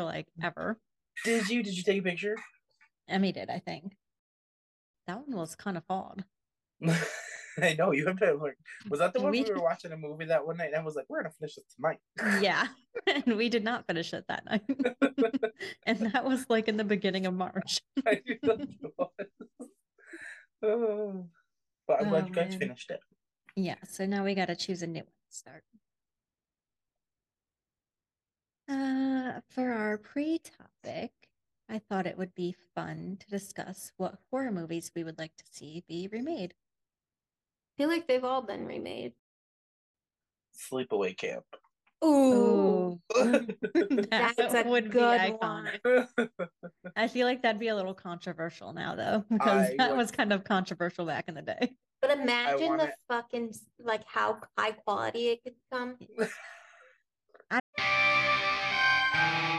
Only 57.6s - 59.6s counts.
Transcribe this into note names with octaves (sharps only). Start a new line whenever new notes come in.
C3 G3 D5 D6
F#5 G5 C6 G6
D#3 E3 G#5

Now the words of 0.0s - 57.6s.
like ever. Did you? Did you take a picture? Emmy did, I think. That one was kind of hard. I know you have to like. Was that the one we, We- were watching a movie that one night? And I was like, "We're gonna finish this tonight." Yeah, and we did not finish it that night. And that was like in the beginning of March. I knew that was. Oh. but I'm glad Oh, you guys oh, man. finished it. Yeah, so now we got to choose a new one to start. Uh, for our pre-topic, I thought it would be fun to discuss what horror movies we would like to see be remade. I feel like they've all been remade. Sleepaway Camp. Ooh, that That's a would be good iconic. I feel like that'd be a little controversial now, though, because I that would- was kind of controversial back in the day. but imagine the it- fucking like how high quality it could come. I